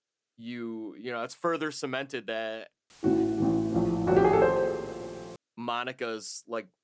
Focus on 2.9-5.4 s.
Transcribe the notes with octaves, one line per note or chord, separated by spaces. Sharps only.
A1 A2 E3 F#4
A1 A2 E3
A#1 A2 F3
A#1 A2 F3 F#4
G4
G#4
A4
C5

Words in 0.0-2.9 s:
you, you know, it's further cemented that